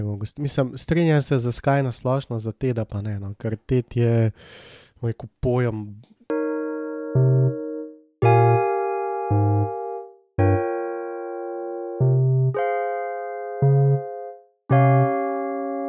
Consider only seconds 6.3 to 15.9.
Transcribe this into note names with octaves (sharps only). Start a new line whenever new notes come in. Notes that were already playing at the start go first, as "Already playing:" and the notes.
Already playing: D#4 A#4 C#5
C3
A#2 G4 A#4 F5 G#5
G#2
G2 F4 A#4 C#5 G5
C3
G#4 C5 F5
C#3
C3 C#4 G4 C#5 F5